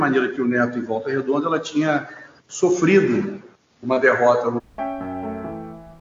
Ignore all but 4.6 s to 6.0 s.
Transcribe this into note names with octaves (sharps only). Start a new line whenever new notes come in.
C#4 E5 G5
F#2
A3
E3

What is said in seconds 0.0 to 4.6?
maneira que o Neto em Volta Redonda, ela tinha sofrido uma derrota no